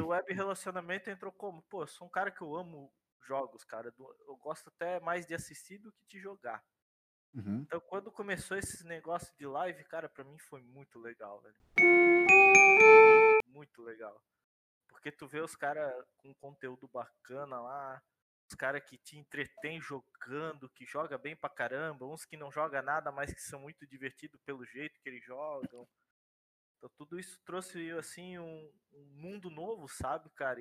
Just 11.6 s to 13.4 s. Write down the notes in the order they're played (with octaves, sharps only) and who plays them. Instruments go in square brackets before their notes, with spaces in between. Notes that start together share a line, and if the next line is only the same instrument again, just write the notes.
[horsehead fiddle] F4 [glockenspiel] C#7
[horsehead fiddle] G4 [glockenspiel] D#7
[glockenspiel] D7
[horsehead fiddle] A4 [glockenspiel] D7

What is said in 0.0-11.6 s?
o web relacionamento entrou como? Pô, eu sou um cara que eu amo jogos, cara. Eu gosto até mais de assistir do que de jogar. Uhum. Então, quando começou esses negócios de live, cara, pra mim foi muito legal, velho.